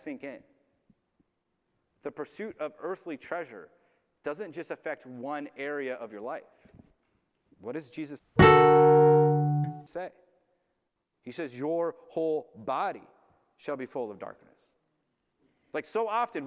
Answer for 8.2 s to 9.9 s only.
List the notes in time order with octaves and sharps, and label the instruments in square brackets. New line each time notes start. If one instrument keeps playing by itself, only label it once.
[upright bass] D3 [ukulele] F#4 A4 [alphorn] A#4